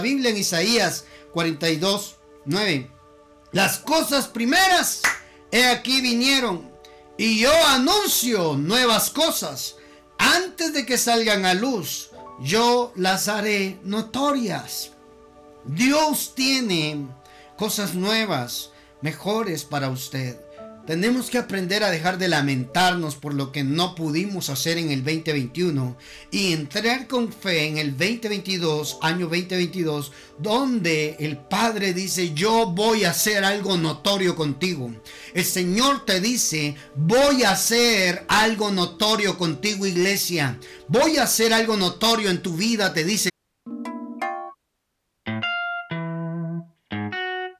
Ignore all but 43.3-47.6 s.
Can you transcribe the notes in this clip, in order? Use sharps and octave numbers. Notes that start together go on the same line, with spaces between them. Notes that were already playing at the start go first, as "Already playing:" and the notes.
A#3 B3 D4
E4
F4 D#5 G5 C#6
A2
F5
E3
G#2
F#4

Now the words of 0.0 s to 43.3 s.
Biblia en Isaías 42, 9. Las cosas primeras He aquí vinieron y yo anuncio nuevas cosas. Antes de que salgan a luz, yo las haré notorias. Dios tiene cosas nuevas, mejores para usted. Tenemos que aprender a dejar de lamentarnos por lo que no pudimos hacer en el 2021 y entrar con fe en el 2022, año 2022, donde el Padre dice, yo voy a hacer algo notorio contigo. El Señor te dice, voy a hacer algo notorio contigo, iglesia. Voy a hacer algo notorio en tu vida, te dice